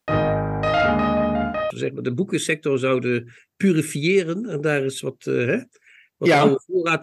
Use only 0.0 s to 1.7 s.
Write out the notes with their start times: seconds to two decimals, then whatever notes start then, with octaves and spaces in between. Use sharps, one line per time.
0.08 G#1 G#2 D#3 D#5
0.63 D#5
0.74 F5
0.81 D#2 D3 G#3 D#5
0.99 D#5
1.17 D#5
1.35 F5
1.54 D#5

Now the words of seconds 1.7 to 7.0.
we zeggen, de boekensector zouden purifiëren en daar is wat, uh, hè, wat ja. voorraad